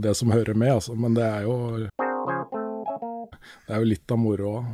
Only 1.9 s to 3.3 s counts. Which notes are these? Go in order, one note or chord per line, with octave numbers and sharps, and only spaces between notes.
C4 D4 F#4 G#4 A#4 C5
C#3 F3 C5 C#5 G#5
A3 C4
C#4 E5 G#5
A#3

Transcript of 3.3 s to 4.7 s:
det er jo litt av moroa.